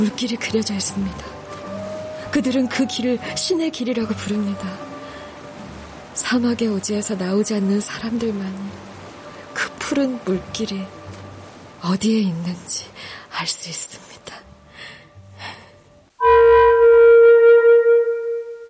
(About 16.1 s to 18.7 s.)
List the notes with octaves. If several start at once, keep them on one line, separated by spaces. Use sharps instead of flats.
A#4 B5 C6 G6
A#4